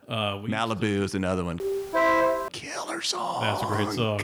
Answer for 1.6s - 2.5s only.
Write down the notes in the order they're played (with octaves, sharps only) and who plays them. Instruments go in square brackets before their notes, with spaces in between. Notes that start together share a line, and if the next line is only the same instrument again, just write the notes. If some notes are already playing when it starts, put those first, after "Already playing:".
Already playing: [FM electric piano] G4
[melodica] E4 C5 E5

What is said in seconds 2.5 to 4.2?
Killer song. That's a great song.